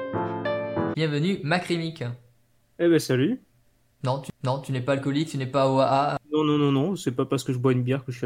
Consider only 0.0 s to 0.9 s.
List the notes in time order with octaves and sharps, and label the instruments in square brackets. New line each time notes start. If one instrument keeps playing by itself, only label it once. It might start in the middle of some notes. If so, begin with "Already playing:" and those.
Already playing: [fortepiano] C5
A2 F3 A3
D5
A2 E3 G#3 B3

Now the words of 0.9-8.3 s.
Bienvenue, Macrémique. Eh ben salut. Non, tu, non, tu n'es pas alcoolique, tu n'es pas OAA. Non, non, non, non, c'est pas parce que je bois une bière que je suis